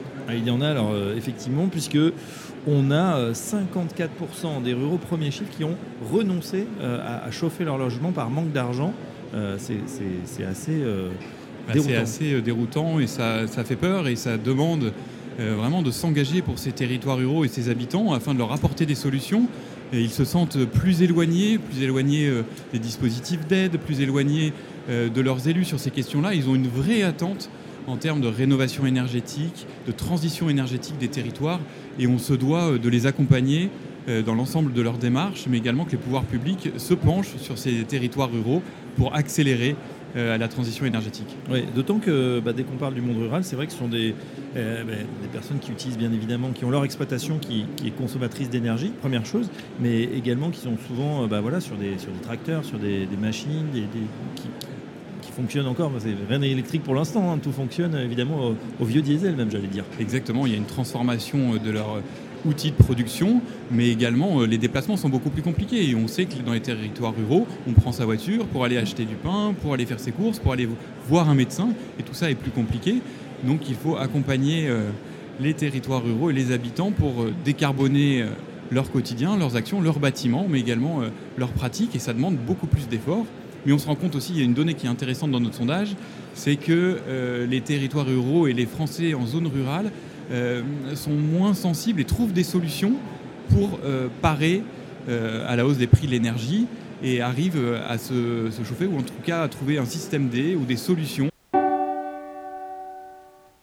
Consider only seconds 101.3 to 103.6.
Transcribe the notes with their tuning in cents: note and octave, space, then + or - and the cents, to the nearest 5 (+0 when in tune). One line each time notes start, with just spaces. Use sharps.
D4 +0 F#4 +30 G5 -45